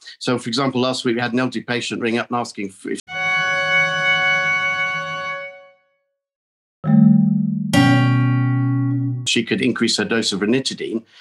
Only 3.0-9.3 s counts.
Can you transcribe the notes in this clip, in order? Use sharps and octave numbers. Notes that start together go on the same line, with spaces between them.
C#5 F#5
D#3 G3 A3
B2 C#4 G5